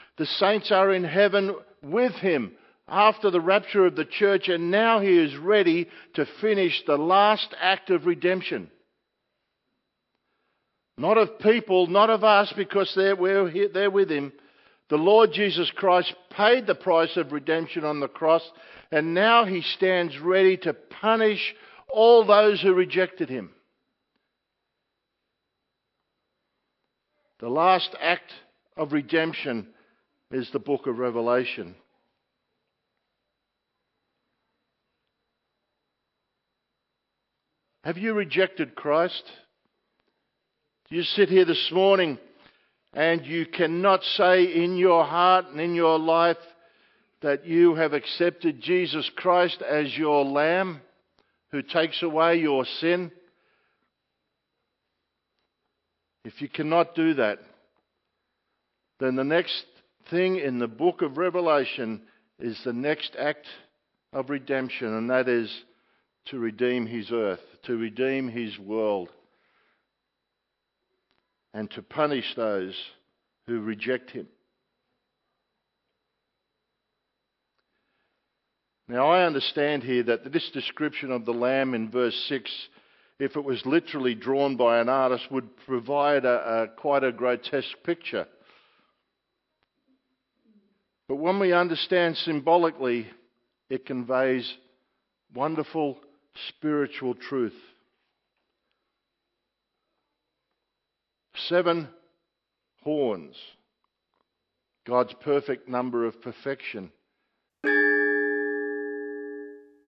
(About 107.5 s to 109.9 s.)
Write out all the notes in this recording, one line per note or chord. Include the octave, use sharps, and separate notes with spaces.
D4 G#4 G#6 A6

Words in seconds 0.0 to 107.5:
The saints are in heaven with him after the rapture of the church, and now he is ready to finish the last act of redemption. Not of people, not of us, because they're, we're there with him. The Lord Jesus Christ paid the price of redemption on the cross, and now he stands ready to punish all those who rejected him. The last act of redemption is the book of Revelation. Have you rejected Christ? Do you sit here this morning and you cannot say in your heart and in your life that you have accepted Jesus Christ as your Lamb who takes away your sin. If you cannot do that, then the next thing in the book of Revelation is the next act of redemption, and that is to redeem his earth, to redeem his world and to punish those who reject him. Now, I understand here that this description of the lamb in verse 6, if it was literally drawn by an artist, would provide a, a, quite a grotesque picture. But when we understand symbolically, it conveys wonderful spiritual truth. Seven horns. God's perfect number of perfection,